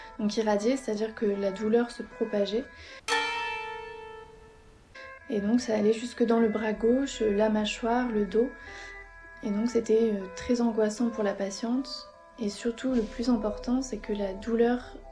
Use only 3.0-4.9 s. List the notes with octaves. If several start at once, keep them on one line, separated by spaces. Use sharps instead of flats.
A4 A#4 A5